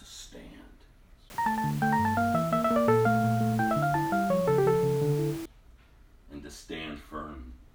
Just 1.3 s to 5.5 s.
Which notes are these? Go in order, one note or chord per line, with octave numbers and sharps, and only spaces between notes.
A#5
A3 A5
A5
D3
A3 G5
A#5
G2
A5
A#3 F5
E3 E5
A#3 E5
E5
A#3
D5
A#2 A4
A3 F5
A#2
A3
E4 G5
E5
D3
F5
E4 A5
G3 F5
F3 C#5
C#3 A4
G4
F3 A4
C#3
D3
E4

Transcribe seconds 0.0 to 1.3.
stand